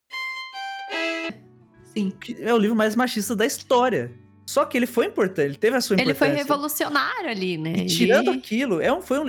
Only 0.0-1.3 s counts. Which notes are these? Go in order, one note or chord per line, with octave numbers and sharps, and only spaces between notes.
C6
G5
E4 G#4